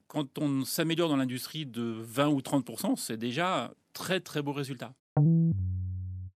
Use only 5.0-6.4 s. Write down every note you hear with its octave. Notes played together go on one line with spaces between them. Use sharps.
D3
E3
G2
F#2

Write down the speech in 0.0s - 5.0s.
Quand on s'améliore dans l'industrie de 20 ou 30% c'est déjà très très beau résultat.